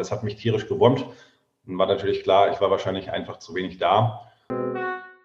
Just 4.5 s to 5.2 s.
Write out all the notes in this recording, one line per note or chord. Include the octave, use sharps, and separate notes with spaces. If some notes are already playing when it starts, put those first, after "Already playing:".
Already playing: B2 G#3 C4
F#4